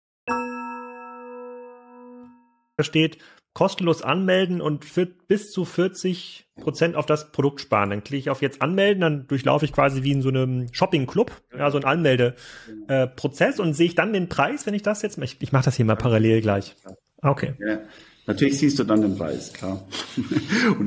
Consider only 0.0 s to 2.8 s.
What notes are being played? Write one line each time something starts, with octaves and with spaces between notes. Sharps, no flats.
B3 A#5 E6 G#6 E7